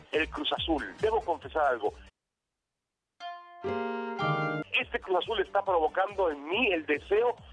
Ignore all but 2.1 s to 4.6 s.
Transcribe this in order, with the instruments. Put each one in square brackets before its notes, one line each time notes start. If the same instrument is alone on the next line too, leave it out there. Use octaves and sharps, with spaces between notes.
[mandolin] F4
[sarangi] A#3 [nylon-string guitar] G4 G#4 C5
[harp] D3 D#3 G#3 [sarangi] F5 [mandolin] G5 D6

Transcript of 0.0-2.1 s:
el Cruz Azul. Debo confesar algo.